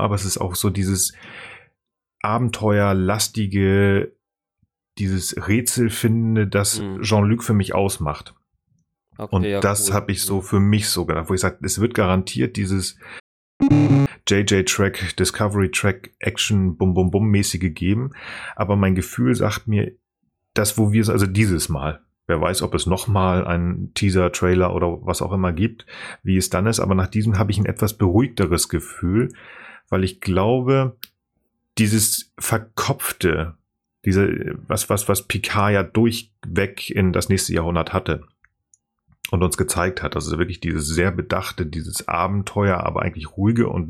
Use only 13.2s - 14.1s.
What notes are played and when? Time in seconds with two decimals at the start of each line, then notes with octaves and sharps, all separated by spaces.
13.62 C#4
13.70 A2 D3 D4
13.90 C#3 C#4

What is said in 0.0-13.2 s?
aber es ist auch so dieses Abenteuerlastige, dieses Rätselfindende, das Mhm. Jean-Luc für mich ausmacht. Okay, Und ja, das cool. habe ich so für mich so gedacht, wo ich sage, es wird garantiert dieses